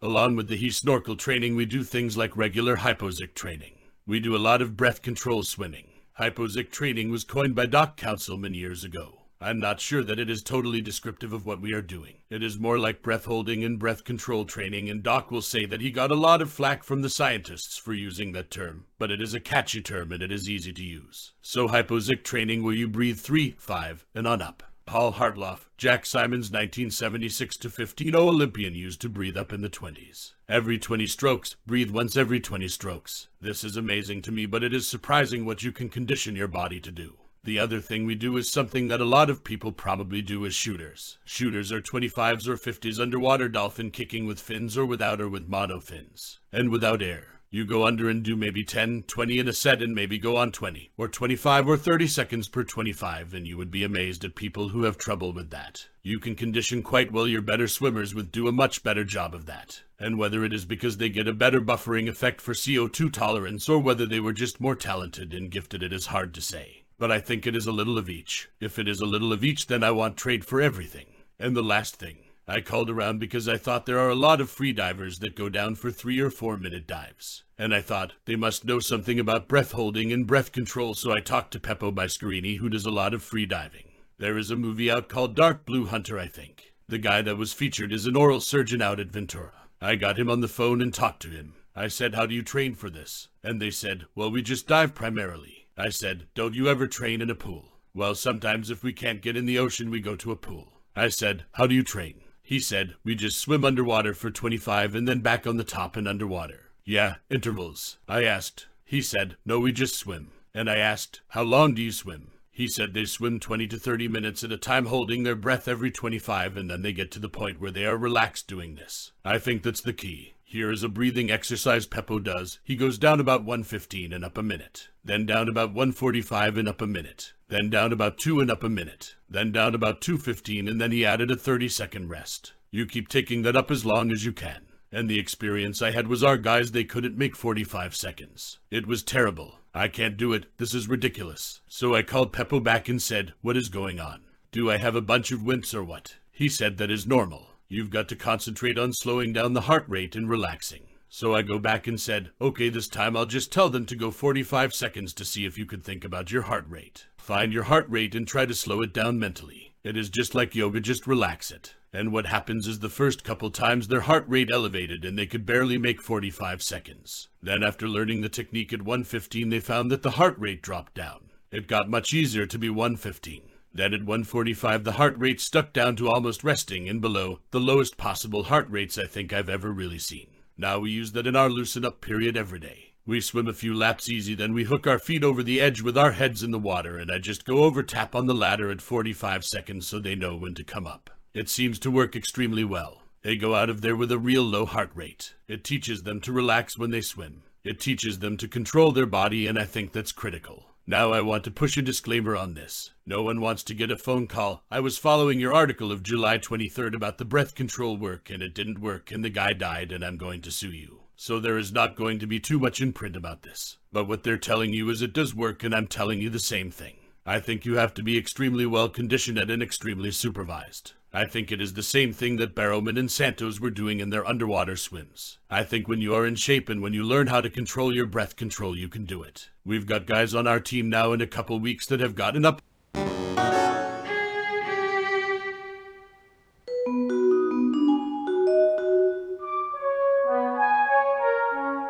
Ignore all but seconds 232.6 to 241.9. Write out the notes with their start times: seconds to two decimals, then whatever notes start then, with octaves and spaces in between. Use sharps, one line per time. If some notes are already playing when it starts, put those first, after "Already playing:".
232.94 D2 G3
233.06 F#2
233.37 A#2 D#4 F#4
233.52 C#4 A4 C#5
234.06 G#4
234.64 G4
236.68 B4
236.86 B3
237.10 F#4
237.31 D#4
237.51 B3
237.74 D4
237.88 G#5
238.27 F#4
238.47 D#5
238.78 F#4
239.42 D6
239.75 C#5
240.26 B3
240.56 G#5
240.87 C#5
241.19 A#4
241.53 C#4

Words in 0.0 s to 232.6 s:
Along with the he snorkel training, we do things like regular hypoxic training. We do a lot of breath control swimming. Hypoxic training was coined by Doc Counsilman years ago. I'm not sure that it is totally descriptive of what we are doing. It is more like breath holding and breath control training, and Doc will say that he got a lot of flack from the scientists for using that term, but it is a catchy term and it is easy to use. So hypoxic training where you breathe 3, 5, and on up. Paul Hartloff, Jack Simons 1976 to 15 Olympian used to breathe up in the 20s. Every 20 strokes, breathe once every 20 strokes. This is amazing to me, but it is surprising what you can condition your body to do. The other thing we do is something that a lot of people probably do as shooters. Shooters are 25s or 50s underwater dolphin kicking with fins or without or with mono fins. And without air. You go under and do maybe 10, 20 in a set and maybe go on 20, or 25 or 30 seconds per 25, and you would be amazed at people who have trouble with that. You can condition quite well your better swimmers with do a much better job of that. And whether it is because they get a better buffering effect for CO2 tolerance or whether they were just more talented and gifted it is hard to say. But I think it is a little of each. If it is a little of each, then I want trade for everything. And the last thing, I called around because I thought there are a lot of free divers that go down for three or four minute dives. And I thought they must know something about breath holding and breath control, so I talked to Peppo Biscarini, who does a lot of free diving. There is a movie out called Dark Blue Hunter, I think. The guy that was featured is an oral surgeon out at Ventura. I got him on the phone and talked to him. I said, How do you train for this? And they said, Well, we just dive primarily. I said, Don't you ever train in a pool? Well, sometimes if we can't get in the ocean, we go to a pool. I said, How do you train? He said, We just swim underwater for 25 and then back on the top and underwater. Yeah, intervals. I asked. He said, No, we just swim. And I asked, How long do you swim? He said they swim 20 to 30 minutes at a time, holding their breath every 25, and then they get to the point where they are relaxed doing this. I think that's the key. Here is a breathing exercise Peppo does. He goes down about 115 and up a minute, then down about 145 and up a minute, then down about 2 and up a minute, then down about 215 and then he added a 30 second rest. You keep taking that up as long as you can. And the experience I had was our guys, they couldn't make 45 seconds. It was terrible. I can't do it. This is ridiculous. So I called Peppo back and said, What is going on? Do I have a bunch of wimps or what? He said that is normal. You've got to concentrate on slowing down the heart rate and relaxing. So I go back and said, okay, this time I'll just tell them to go 45 seconds to see if you can think about your heart rate. Find your heart rate and try to slow it down mentally. It is just like yoga, just relax it. And what happens is the first couple times their heart rate elevated and they could barely make 45 seconds. Then after learning the technique at 115, they found that the heart rate dropped down. It got much easier to be 115. Then at 145, the heart rate stuck down to almost resting and below the lowest possible heart rates I think I've ever really seen. Now we use that in our loosen up period every day. We swim a few laps easy, then we hook our feet over the edge with our heads in the water, and I just go over tap on the ladder at 45 seconds so they know when to come up. It seems to work extremely well. They go out of there with a real low heart rate. It teaches them to relax when they swim. It teaches them to control their body, and I think that's critical. Now I want to push a disclaimer on this. No one wants to get a phone call. I was following your article of July 23rd about the breath control work, and it didn't work, and the guy died, and I'm going to sue you. So there is not going to be too much in print about this. But what they're telling you is it does work, and I'm telling you the same thing. I think you have to be extremely well conditioned and extremely supervised. I think it is the same thing that Barrowman and Santos were doing in their underwater swims. I think when you are in shape and when you learn how to control your breath control, you can do it. We've got guys on our team now in a couple weeks that have gotten up